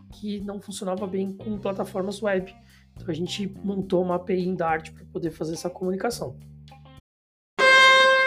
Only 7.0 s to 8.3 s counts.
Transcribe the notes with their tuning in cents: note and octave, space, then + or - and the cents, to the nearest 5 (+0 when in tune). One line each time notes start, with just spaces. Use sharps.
C5 +15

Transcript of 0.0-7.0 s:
que não funcionava bem com plataformas web. Então a gente montou uma API em Dart para poder fazer essa comunicação.